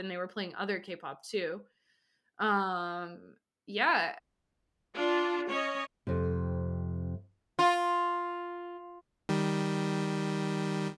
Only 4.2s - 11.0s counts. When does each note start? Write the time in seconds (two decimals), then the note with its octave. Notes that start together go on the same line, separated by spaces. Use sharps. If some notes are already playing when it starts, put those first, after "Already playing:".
4.95 D4 F4
5.48 C#4 C#5 D#5
6.07 F2 C3
7.59 F4
9.29 D#3 G3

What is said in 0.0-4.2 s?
and they were playing other K-pop too. Um yeah,